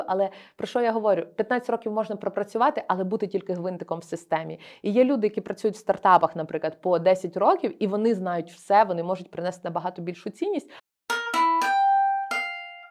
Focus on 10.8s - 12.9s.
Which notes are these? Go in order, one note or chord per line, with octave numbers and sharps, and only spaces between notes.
A#4
E4
G5
F5